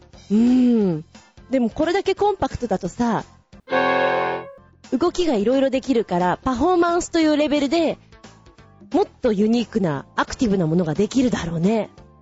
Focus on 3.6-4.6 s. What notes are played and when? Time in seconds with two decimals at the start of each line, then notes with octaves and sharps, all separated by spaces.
3.72 F2 C3 C5 C#5 F#5